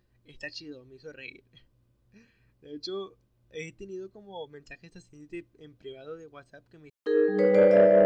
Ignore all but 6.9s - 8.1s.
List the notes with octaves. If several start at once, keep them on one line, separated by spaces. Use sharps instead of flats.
D#4 G#4 A#4
G3
B4 C#5
G3
C5 D5
G3 D5 E5